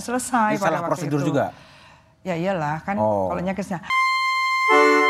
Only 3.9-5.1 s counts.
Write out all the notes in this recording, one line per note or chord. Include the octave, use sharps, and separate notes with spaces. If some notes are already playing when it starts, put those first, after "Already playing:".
Already playing: C6
D4 F#4 A4